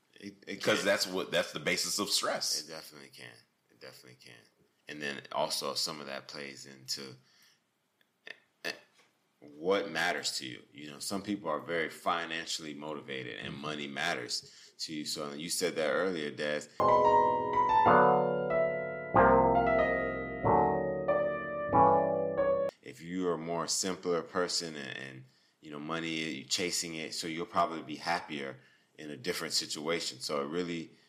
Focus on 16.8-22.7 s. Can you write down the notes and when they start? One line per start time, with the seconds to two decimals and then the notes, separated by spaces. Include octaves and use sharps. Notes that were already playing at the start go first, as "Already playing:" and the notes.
Already playing: E2 B2 G#3 C4 C6
16.88 B5
17.05 A#5
17.53 B5
17.69 A5
17.86 D3 F#3 B3 F5
18.50 E5
19.14 C2 C3 F3 A#3
19.55 F5
19.66 E5
19.79 D#5
20.43 D#2 D3 F#3 A3 C#4
21.08 D5
21.72 G2 E3 A3 C#4
22.38 C#5